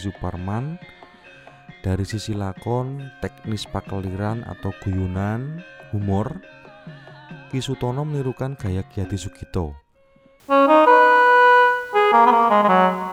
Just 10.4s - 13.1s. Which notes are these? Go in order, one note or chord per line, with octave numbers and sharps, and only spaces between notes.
C#4
D#4
B4
G#4
A#3
B3
A#3
G#3
G#3
F#3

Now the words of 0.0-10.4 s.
Suparman dari sisi lakon, teknis pakeliran atau guyunan, humor. Ki Sutono menirukan gaya Ki Hadi Sugito.